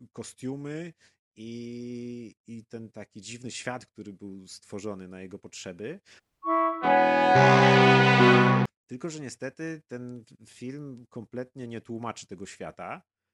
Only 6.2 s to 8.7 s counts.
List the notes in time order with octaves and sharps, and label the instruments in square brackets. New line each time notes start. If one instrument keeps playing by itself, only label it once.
[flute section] E4 C#6
[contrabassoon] E1 [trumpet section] B3 [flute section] C#5 F#5 G#5
[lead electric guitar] C2 [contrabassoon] C3
[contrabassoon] B2 [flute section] F#4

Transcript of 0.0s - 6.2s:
kostiumy i, i ten taki dziwny świat, który był stworzony na jego potrzeby.